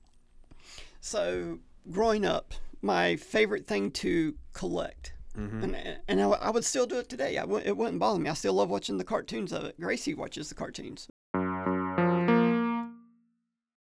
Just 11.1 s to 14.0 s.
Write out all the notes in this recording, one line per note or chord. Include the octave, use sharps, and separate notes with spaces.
F#2
F#2
F3
A#3